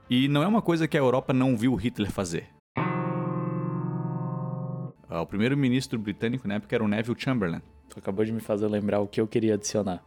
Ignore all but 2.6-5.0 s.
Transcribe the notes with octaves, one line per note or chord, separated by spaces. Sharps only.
C3 D#3 F3 F#3